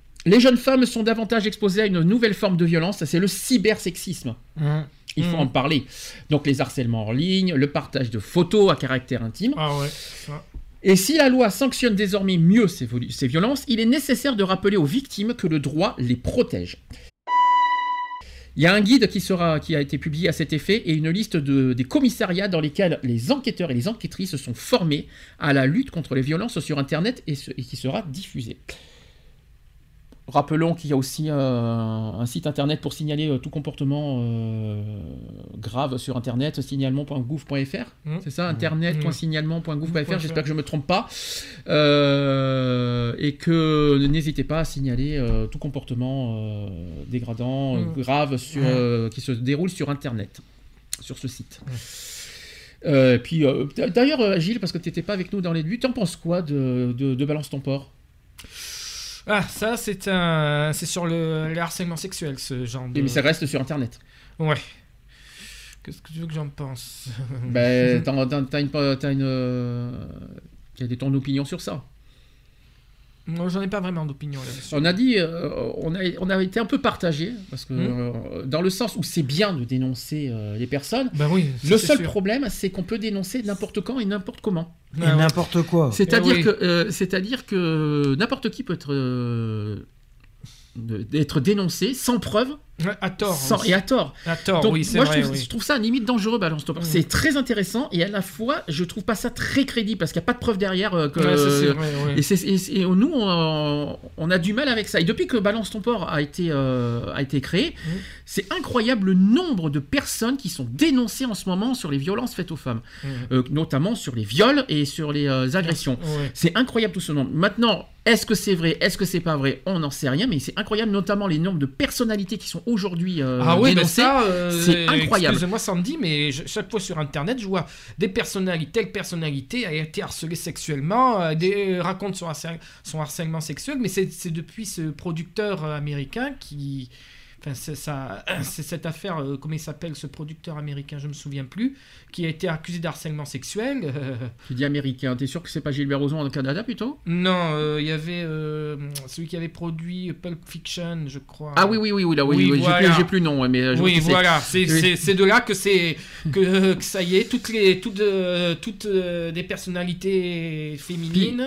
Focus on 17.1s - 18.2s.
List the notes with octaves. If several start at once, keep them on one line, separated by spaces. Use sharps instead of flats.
B5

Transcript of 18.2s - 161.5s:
Il y a un guide qui, sera, a été publié à cet effet et une liste de, des commissariats dans lesquels les enquêteurs et les enquêtrices sont formés à la lutte contre les violences sur Internet et qui sera diffusée. Rappelons qu'il y a aussi euh, un site internet pour signaler euh, tout comportement euh, grave sur internet, signalement.gouv.fr. Mmh. C'est ça, internet.signalement.gouv.fr. J'espère que je ne me trompe pas. Et que n'hésitez pas à signaler tout comportement dégradant, Mmh. grave sur, Mmh. qui se déroule sur internet, sur ce site. Euh, puis euh, d'ailleurs, Gilles, parce que tu n'étais pas avec nous dans les débuts, t'en penses quoi de, de, de Balance ton port? Ah, ça, c'est un, c'est sur le, le harcèlement sexuel, ce genre de. Mais ça reste sur Internet. Ouais. Qu'est-ce que tu veux que j'en pense? Ben, t'as t'as- t'as une, t'as une, euh, quelle est ton opinion sur ça j'en ai pas vraiment d'opinion là-dessus. On a dit, euh, on, a, on a été un peu partagé parce que Hmm. euh, dans le sens où c'est bien de dénoncer euh, les personnes. Ben oui, ça, le seul sûr. problème, c'est qu'on peut dénoncer n'importe quand et n'importe comment. Et n'importe quoi. C'est-à-dire Eh oui. que, euh, c'est-à-dire que n'importe qui peut être euh, dénoncé sans preuve. À tort sans- et à tort. À tort, Donc, oui, c'est moi, vrai, je, trouve, oui. je trouve ça limite dangereux, Balance Stopper. C'est très intéressant et à la fois, je trouve pas ça très crédible parce qu'il n'y a pas de preuve derrière. euh, que, Ouais, ça, c'est vrai, ouais. Et, c'est- et- et nous, on, on a du mal avec ça. Et depuis que Balance ton port a été, euh, a été créé, Mmh. c'est incroyable le nombre de personnes qui sont dénoncées en ce moment sur les violences faites aux femmes, Mmh. Euh, notamment sur les viols et sur les euh, agressions. Ouais. C'est incroyable tout ce nombre. Maintenant, est-ce que c'est vrai, est-ce que c'est pas vrai? On n'en sait rien, mais c'est incroyable, notamment les nombres de personnalités qui sont aujourd'hui euh, Ah oui, mais dénoncées. ça, euh, c'est incroyable. Excusez-moi Sandy, mais je- chaque fois sur Internet, je vois des personnalités, telle personnalité a été harcelée sexuellement, euh, des, raconte son, harcèle- son harcèlement sexuel, mais c'est c'est depuis ce producteur américain qui... Enfin, c'est cette affaire, euh, comment il s'appelle ce producteur américain, je me souviens plus, qui a été accusé d'harcèlement sexuel. euh, Tu dis américain, t'es sûr que c'est pas Gilbert Rozon au Canada plutôt? Non, euh, il y avait euh, celui qui avait produit Pulp Fiction, je crois. Ah oui, oui, oui, oui, là, oui, oui, j'ai voilà. plus- j'ai plus le nom, mais je oui, voilà, c'est Oui. de là que c'est que, que ça y est, toutes les toutes toutes des personnalités Puis- féminines.